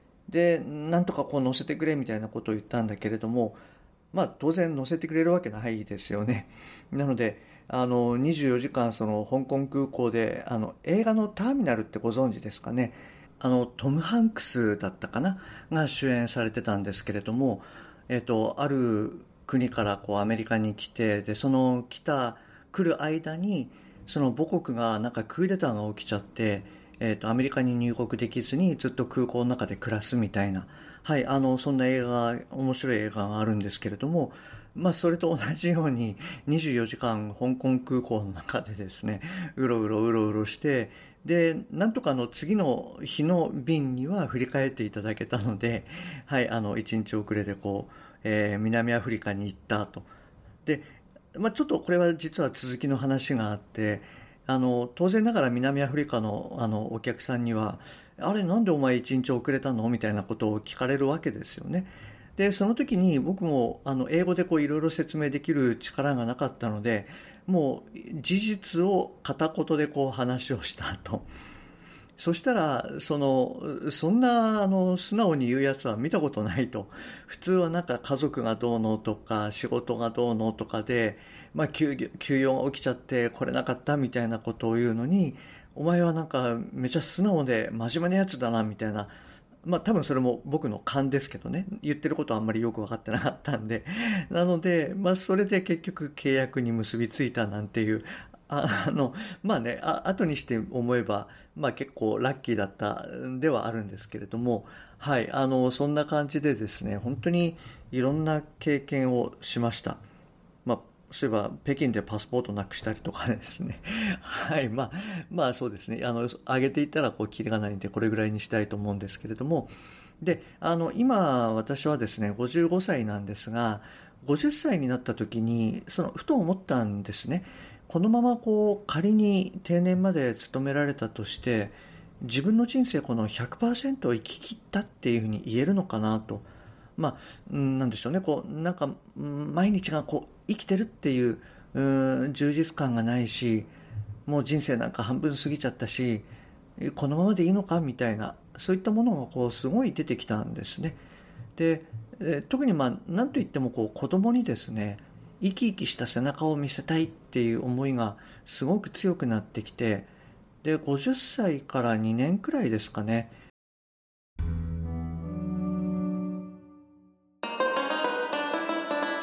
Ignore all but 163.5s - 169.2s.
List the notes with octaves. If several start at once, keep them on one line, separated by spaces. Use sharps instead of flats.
E2 D#3
E3 B3
F#3 D4
A#3
C5
C#4
D#4
B4
D4
E4
E4
D4
E4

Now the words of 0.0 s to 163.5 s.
で、なんとかこう乗せてくれみたいなことを言ったんだけれども、まあ当然乗せてくれるわけないですよね。なので、あの、24時間その香港空港で、あの、映画のターミナルってご存知ですかね。あの、トム・ハンクスだったかな？が主演されてたんですけれども、えっ、と、ある国からこうアメリカに来て、で、その来た、来る間に、その母国がなんかクーデターが起きちゃって、えっ、と、アメリカに入国できずにずっと空港の中で暮らすみたいな、はい、あの、そんな映画、面白い映画があるんですけれども、まあ、それと同じように、24時間香港空港の中でですね、うろうろうろうろして、で、なんとかの次の日の便には振り返っていただけたので、はい、あの、1日遅れでこう、えー、南アフリカに行ったと。で、まあ、ちょっとこれは実は続きの話があって、あの、当然ながら南アフリカのあのお客さんには、あれなんでお前一日遅れたの？みたいなことを聞かれるわけですよね。で、その時に僕もあの英語でこういろいろ説明できる力がなかったので、もう事実を片言でこう話をしたと。そしたら、その、そんな、あの、素直に言うやつは見たことないと。普通はなんか家族がどうのとか、仕事がどうのとかで、まあ、休養が起きちゃって来れなかったみたいなことを言うのに、お前はなんかめちゃ素直で真面目なやつだな、みたいな。まあ多分それも僕の勘ですけどね。言ってることはあんまりよくわかってなかったんで。なので、まあそれで結局契約に結びついたなんていうあの、まあね、あ後にして思えば、まあ結構ラッキーだったではあるんですけれども、はい、あの、そんな感じでですね、本当にいろんな経験をしました。まあ、そういえば北京でパスポートなくしたりとかですね。はい、まあ、まあそうですね、あの、上げていったらこう、キリがないんで、これぐらいにしたいと思うんですけれども、で、あの、今、私はですね、55歳なんですが、50歳になった時に、その、ふと思ったんですね。このままこう仮に定年まで勤められたとして 自分の人生この100%を生き切ったっていうふうに言えるのかなと。まあ、なんでしょうね。こう、なんか、毎日がこう、生きてるっていう、充実感がないし、もう人生なんか半分過ぎちゃったし、このままでいいのかみたいな、そういったものがこう、すごい出てきたんですね。で、特にまあ、なんといってもこう、子供にですね、生き生きした背中を見せたいっていう思いがすごく強くなってきて、で、50歳から2年くらいですかね、